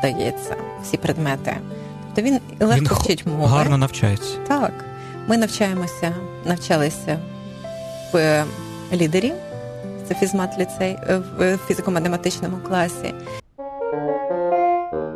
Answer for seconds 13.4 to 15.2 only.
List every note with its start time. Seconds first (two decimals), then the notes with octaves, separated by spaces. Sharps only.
13.59 C#4
13.81 A#4
13.92 D3
14.08 C#4
14.30 F3
14.51 F4
14.92 D#2